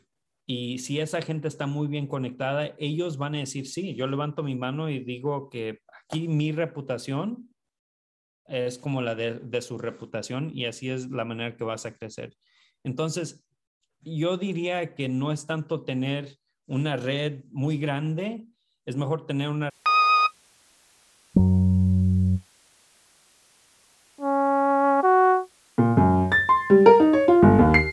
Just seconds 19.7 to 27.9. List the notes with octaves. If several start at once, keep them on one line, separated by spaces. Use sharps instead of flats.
D#6
F#2 F#3
C#4
F#4
A#2
F#2
A6
C6
G3
A#4
D#4
C#5
F4
G1
D#2
C7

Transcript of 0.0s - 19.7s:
y si esa gente está muy bien conectada, ellos van a decir, sí, yo levanto mi mano y digo que aquí mi reputación es como la de, de su reputación y así es la manera que vas a crecer. Entonces, yo diría que no es tanto tener una red muy grande, es mejor tener una